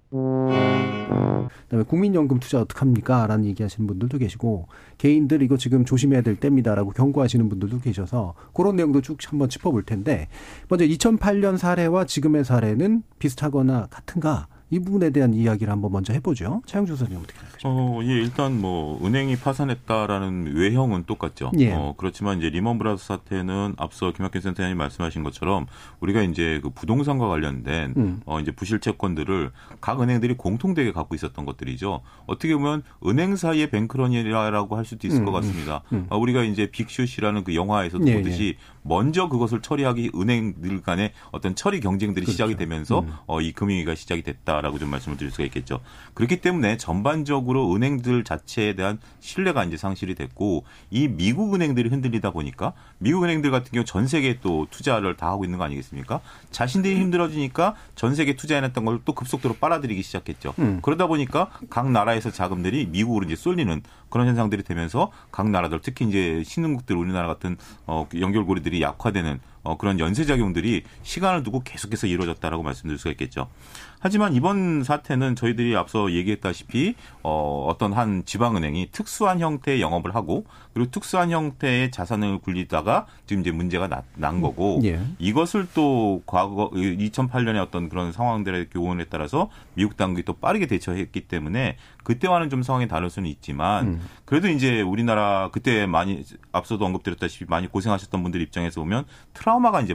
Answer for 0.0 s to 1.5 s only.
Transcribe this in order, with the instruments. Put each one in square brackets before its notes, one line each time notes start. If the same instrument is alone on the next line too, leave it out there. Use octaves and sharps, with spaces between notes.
[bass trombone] C3
[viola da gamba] G#2 G#3 F#4
[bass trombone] G1 [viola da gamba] B2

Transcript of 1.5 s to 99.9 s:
그다음에 국민연금 투자 어떡합니까? 라는 얘기하시는 분들도 계시고 개인들 이거 지금 조심해야 될 때입니다라고 경고하시는 분들도 계셔서 그런 내용도 쭉 한번 짚어볼 텐데 먼저 2008년 사례와 지금의 사례는 비슷하거나 같은가? 이 부분에 대한 이야기를 한번 먼저 해보죠. 차영주 선생님 어떻게 생각하십니까? 어, 예, 일단 뭐 은행이 파산했다라는 외형은 똑같죠. 예. 어, 그렇지만 이제 리먼 브라더스 사태는 앞서 김학균 센터장님 말씀하신 것처럼 우리가 이제 그 부동산과 관련된 음. 어, 이제 부실 채권들을 각 은행들이 공통되게 갖고 있었던 것들이죠. 어떻게 보면 은행 사이의 뱅크런이라고 할 수도 있을 음, 것 같습니다. 음. 어, 우리가 이제 빅슛이라는 그 영화에서도 예, 보듯이 먼저 그것을 처리하기 은행들 간의 어떤 처리 경쟁들이 그렇죠. 시작이 되면서 음. 어, 이 금융위기가 시작이 됐다라고 좀 말씀을 드릴 수가 있겠죠. 그렇기 때문에 전반적으로 은행들 자체에 대한 신뢰가 이제 상실이 됐고 이 미국 은행들이 흔들리다 보니까 미국 은행들 같은 경우 전 세계에 또 투자를 다 하고 있는 거 아니겠습니까? 자신들이 힘들어지니까 전 세계 투자해놨던 걸 또 급속도로 빨아들이기 시작했죠. 음. 그러다 보니까 각 나라에서 자금들이 미국으로 이제 쏠리는 그런 현상들이 되면서 각 나라들 특히 이제 신흥국들 우리나라 같은 어, 연결고리들이 약화되는 어, 그런 연쇄작용들이 시간을 두고 계속해서 이루어졌다라고 말씀드릴 수가 있겠죠. 하지만 이번 사태는 저희들이 앞서 얘기했다시피 어, 어떤 한 지방은행이 특수한 형태의 영업을 하고 그리고 특수한 형태의 자산을 굴리다가 지금 이제 문제가 나, 난 거고 예. 이것을 또 과거 2008년에 어떤 그런 상황들의 교훈에 따라서 미국 당국이 또 빠르게 대처했기 때문에 그때와는 좀 상황이 다를 수는 있지만 음. 그래도 이제 우리나라 그때 많이 앞서도 언급드렸다시피 많이 고생하셨던 분들 입장에서 보면 트라 우마가 이제